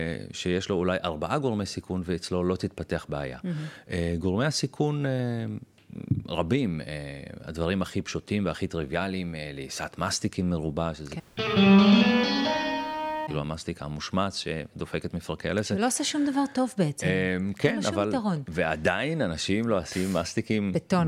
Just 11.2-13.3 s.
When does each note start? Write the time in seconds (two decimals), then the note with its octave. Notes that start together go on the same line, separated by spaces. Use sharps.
11.39 A3
11.47 G#3
11.56 G3
11.78 G#3
11.92 A#3
12.01 B3
12.23 C#4
12.45 D#4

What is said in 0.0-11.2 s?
שיש לו אולי ארבעה גורמי סיכון ואצלו לא תתפתח בעיה. Mm-hmm. גורמי הסיכון רבים, הדברים הכי פשוטים והכי טריוויאליים, לעיסת מסטיקים מרובה, שזה כן.